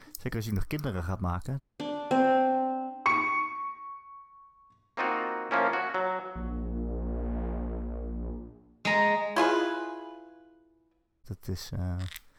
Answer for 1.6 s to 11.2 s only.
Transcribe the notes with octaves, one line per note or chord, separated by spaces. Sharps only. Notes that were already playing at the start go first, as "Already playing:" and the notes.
D4
C4
C#6 C#7
A#3 C4 D#4 F4 F#4
F3 A#3 C#4 E4
F#4
F#3
A#1
G#3 A#5
E4 F4 G#4 B4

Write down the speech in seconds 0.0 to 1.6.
Zeker als je nog kinderen gaat maken.